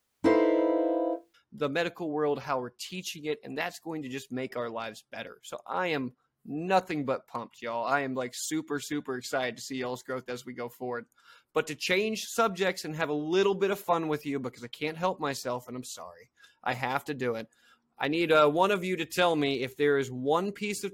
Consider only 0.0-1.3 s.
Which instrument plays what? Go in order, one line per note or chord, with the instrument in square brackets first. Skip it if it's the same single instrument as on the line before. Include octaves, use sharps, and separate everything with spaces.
[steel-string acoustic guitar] D#4 E4 A4 B4 C5 F5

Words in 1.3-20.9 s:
the medical world, how we're teaching it, and that's going to just make our lives better. So I am nothing but pumped, y'all. I am like super, super excited to see y'all's growth as we go forward. But to change subjects and have a little bit of fun with you because I can't help myself, and I'm sorry, I have to do it. I need uh, one of you to tell me if there is one piece of